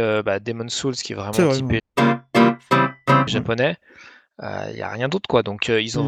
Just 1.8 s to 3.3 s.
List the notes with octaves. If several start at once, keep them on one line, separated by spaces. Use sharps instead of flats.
C#3 E3 G3 A#3 F4
C#3 E3 G3 A#3 F4
C#3 E3 G3 C4
C#3 E3 G3 C4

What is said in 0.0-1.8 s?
euh, bah, Demon Souls qui est vraiment vrai, typé ouais.